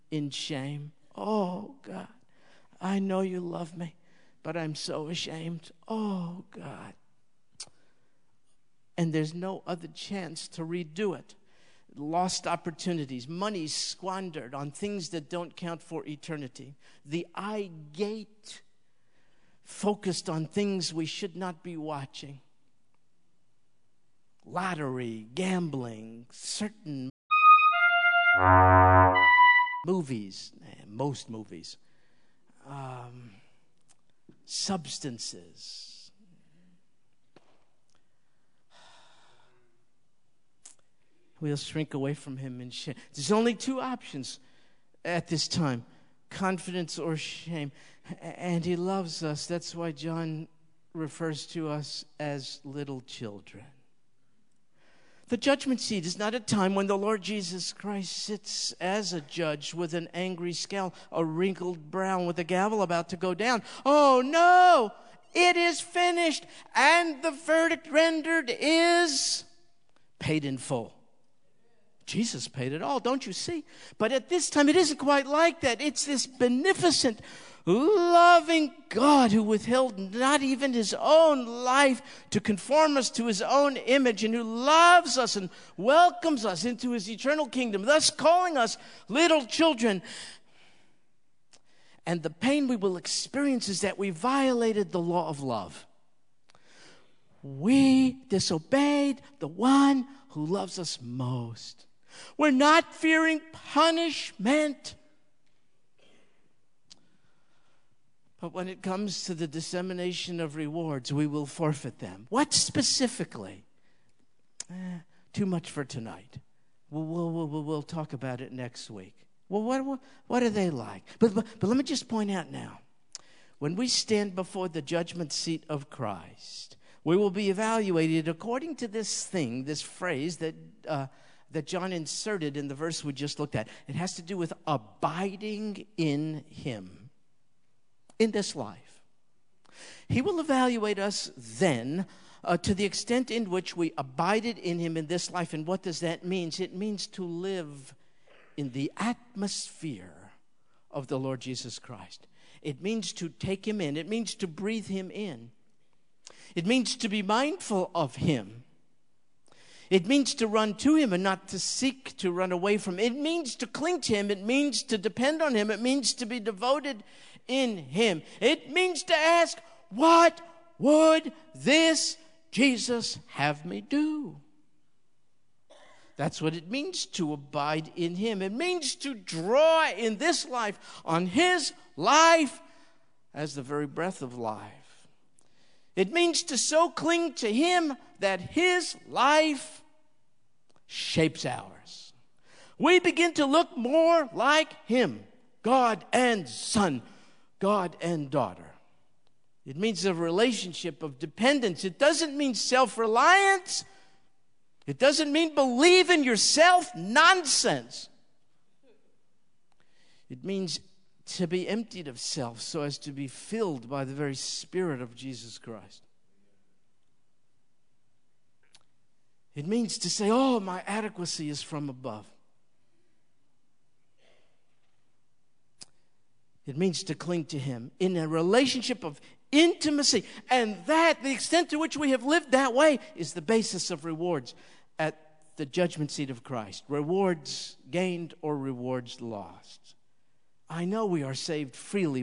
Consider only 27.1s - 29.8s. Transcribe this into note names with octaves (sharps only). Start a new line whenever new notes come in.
D#6
F5
F#2
B5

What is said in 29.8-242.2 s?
movies, eh, most movies, um, substances we'll shrink away from him in shame. There's only two options at this time confidence or shame. And he loves us. That's why John refers to us as little children. The judgment seat is not a time when the Lord Jesus Christ sits as a judge with an angry scowl, a wrinkled brow with a gavel about to go down. Oh no! It is finished, and the verdict rendered is paid in full. Jesus paid it all, don't you see? But at this time, it isn't quite like that. It's this beneficent, loving God who withheld not even his own life to conform us to his own image and who loves us and welcomes us into his eternal kingdom, thus calling us little children. And the pain we will experience is that we violated the law of love. We disobeyed the one who loves us most. We're not fearing punishment. But when it comes to the dissemination of rewards, we will forfeit them. What specifically? Eh, too much for tonight. We'll, we'll, we'll, we'll, talk about it next week. Well, what, what, what are they like? But, but, but let me just point out now when we stand before the judgment seat of Christ, we will be evaluated according to this thing, this phrase that, uh, that John inserted in the verse we just looked at. It has to do with abiding in Him in this life. He will evaluate us then uh, to the extent in which we abided in Him in this life. And what does that mean? It means to live in the atmosphere of the Lord Jesus Christ. It means to take Him in, it means to breathe Him in. It means to be mindful of Him. It means to run to Him and not to seek to run away from It means to cling to Him. It means to depend on Him. It means to be devoted in Him. It means to ask, What would this Jesus have me do? That's what it means to abide in Him. It means to draw in this life on His life as the very breath of life. It means to so cling to Him that His life shapes ours. We begin to look more like Him, God and Son, God and daughter. It means a relationship of dependence. It doesn't mean self reliance. It doesn't mean believe in yourself nonsense. It means to be emptied of self so as to be filled by the very Spirit of Jesus Christ. It means to say, Oh, my adequacy is from above. It means to cling to Him in a relationship of intimacy. And that, the extent to which we have lived that way, is the basis of rewards at the judgment seat of Christ. Rewards gained or rewards lost. I know we are saved freely